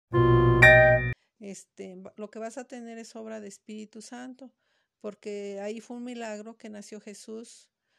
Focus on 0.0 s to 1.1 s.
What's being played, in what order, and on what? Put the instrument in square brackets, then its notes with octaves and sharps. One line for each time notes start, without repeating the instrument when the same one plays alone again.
[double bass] A#1 B2 [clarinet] F4
[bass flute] D#5 [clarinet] G5 [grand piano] A6 A#6 D7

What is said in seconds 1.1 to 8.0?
este, lo que vas a tener es obra de Espíritu Santo, porque ahí fue un milagro que nació Jesús.